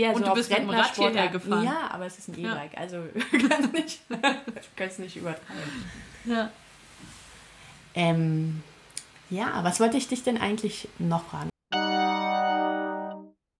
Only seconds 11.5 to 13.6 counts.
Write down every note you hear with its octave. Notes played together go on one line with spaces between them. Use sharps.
G3 D#4 F#5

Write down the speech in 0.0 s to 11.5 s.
ja Und so du auf bist mit dem Rad hierher gefahren. Ja, aber es ist ein Ja. E-Bike, also kannst nicht, kannst nicht übertreiben. Ja. Ähm, ja, was wollte ich dich denn eigentlich noch fragen?